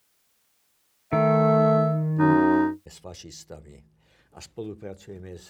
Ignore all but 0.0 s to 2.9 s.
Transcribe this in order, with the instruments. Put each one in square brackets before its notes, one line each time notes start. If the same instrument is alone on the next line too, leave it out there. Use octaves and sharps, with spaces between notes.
[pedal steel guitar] D#3 [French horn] A3 [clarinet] E5
[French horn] F#2 [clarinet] D#4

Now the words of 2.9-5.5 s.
s fašistami a spolupracujeme s